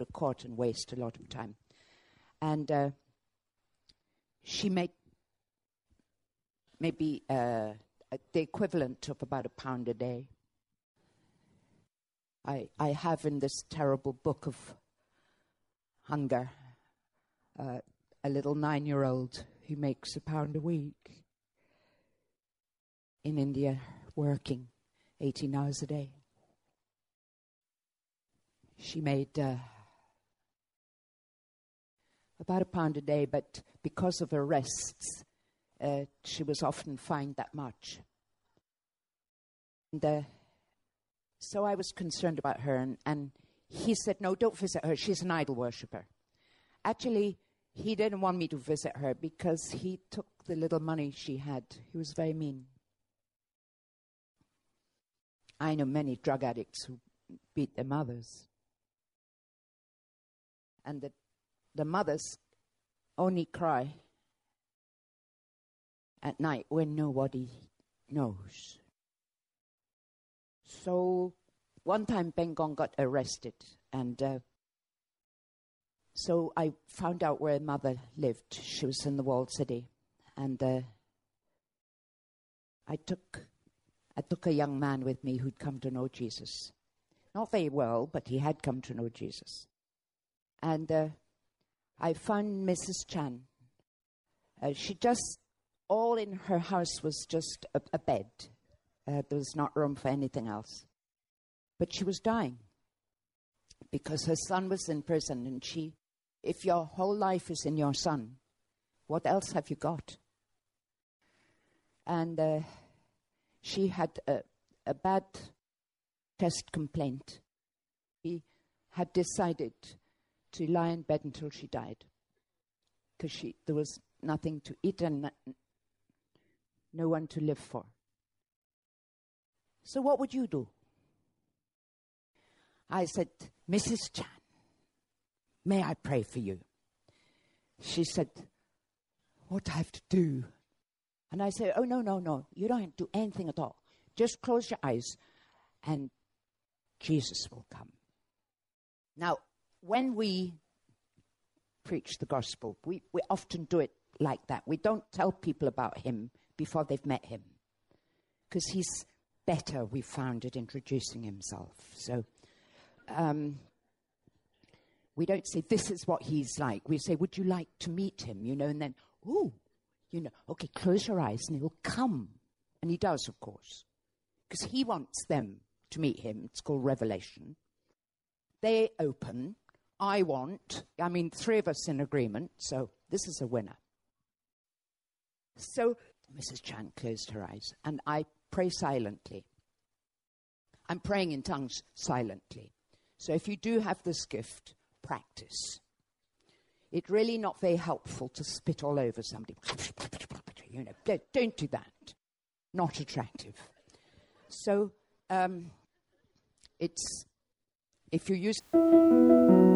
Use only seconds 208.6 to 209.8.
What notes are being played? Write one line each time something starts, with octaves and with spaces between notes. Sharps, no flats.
E4
E4
B3
E4
F#3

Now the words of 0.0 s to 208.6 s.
to court and waste a lot of time, and uh, she made maybe uh, the equivalent of about a pound a day. I, I have in this terrible book of hunger. Uh, a little nine year old who makes a pound a week in India working 18 hours a day. She made uh, about a pound a day, but because of arrests, uh, she was often fined that much. And uh, so I was concerned about her, and, and he said, No, don't visit her. She's an idol worshiper. Actually, he didn't want me to visit her because he took the little money she had. He was very mean. I know many drug addicts who beat their mothers. And the, the mothers only cry at night when nobody knows. So one time Bang Gong got arrested, and uh, so I found out where mother lived. She was in the walled city, and uh, I took I took a young man with me who'd come to know Jesus, not very well, but he had come to know Jesus, and uh, I found Mrs. Chan Uh, she just, all in her house was just a, a bed. Uh, there was not room for anything else. But she was dying because her son was in prison, and she, if your whole life is in your son, what else have you got? And uh, she had a, a bad chest complaint. She had decided to lie in bed until she died because there was nothing to eat and no one to live for. So what would you do? I said, Mrs. Chan, may I pray for you? She said, What I have to do? And I said, Oh, no, no, no. You don't have to do anything at all. Just close your eyes and Jesus will come. Now, when we preach the gospel, we, we often do it like that. We don't tell people about him before they've met him because he's better, we found, at introducing himself. So um, we don't say, This is what he's like. We say, Would you like to meet him? You know, and then, Oh, you know, okay, close your eyes and he'll come. And he does, of course, because he wants them to meet him. It's called Revelation. They open. I want. I mean, three of us in agreement, so this is a winner. So Mrs. Chan closed her eyes, and I pray silently. I'm praying in tongues silently. So if you do have this gift, practice. It's really not very helpful to spit all over somebody. You know, don't, don't do that. Not attractive. So um, it's if you use